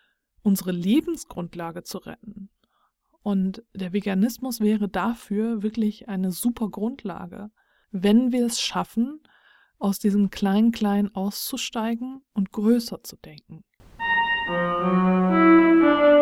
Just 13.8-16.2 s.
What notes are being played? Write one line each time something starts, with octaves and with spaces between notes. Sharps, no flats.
A#5
F3
F#3
E4
D4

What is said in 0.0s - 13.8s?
unsere Lebensgrundlage zu retten. Und der Veganismus wäre dafür wirklich eine super Grundlage, wenn wir es schaffen, aus diesem Klein-Klein auszusteigen und größer zu denken.